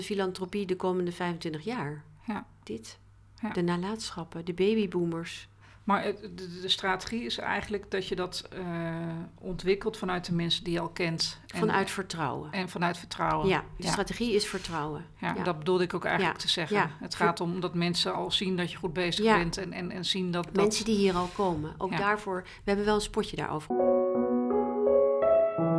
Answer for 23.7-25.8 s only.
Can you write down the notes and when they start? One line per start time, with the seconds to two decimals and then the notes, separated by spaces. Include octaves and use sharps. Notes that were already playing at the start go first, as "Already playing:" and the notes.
Already playing: B3 F#4
23.79 C#5
24.15 B3
24.50 G#4
24.86 C#5
25.22 E5
25.58 E3